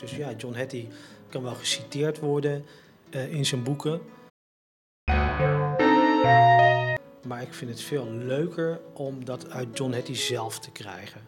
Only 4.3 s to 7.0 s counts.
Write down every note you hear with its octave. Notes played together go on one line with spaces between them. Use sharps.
G1 D2 F#5 D#7
D3 C5
C4 D4 D#4 A4 A#5
B2 F5
D#5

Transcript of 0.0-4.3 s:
Dus ja, John Hattie kan wel geciteerd worden in zijn boeken.